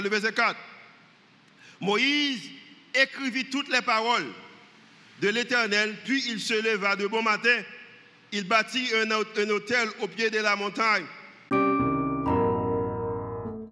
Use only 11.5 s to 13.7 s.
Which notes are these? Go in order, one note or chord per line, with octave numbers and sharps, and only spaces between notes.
C3 G3 C#4 D6 D7
C2 D#3
A1 F#2 B2 A#4 A#5 B5
A3